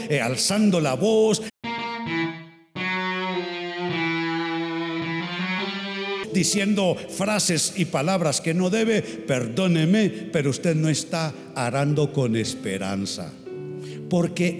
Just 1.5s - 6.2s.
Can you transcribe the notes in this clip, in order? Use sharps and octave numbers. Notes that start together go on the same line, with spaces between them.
A#3
A#3
E3
F#3
F3
E3
E3
F3
F#3
G3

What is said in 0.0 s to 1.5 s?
eh, alzando la voz,